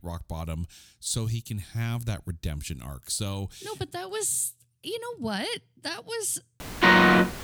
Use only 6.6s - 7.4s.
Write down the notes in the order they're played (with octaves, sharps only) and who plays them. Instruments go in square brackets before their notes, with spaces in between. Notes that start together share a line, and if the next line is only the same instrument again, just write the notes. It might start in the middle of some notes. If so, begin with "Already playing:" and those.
[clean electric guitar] F#3 A#3 B3 D#4 F4 F#4